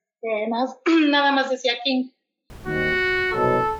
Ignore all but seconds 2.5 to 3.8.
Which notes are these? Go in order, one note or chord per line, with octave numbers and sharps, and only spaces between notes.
D#2 D#3 G3 C4 F#4
C2 B2 F#3 A4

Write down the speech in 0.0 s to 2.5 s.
que nada, más decía King.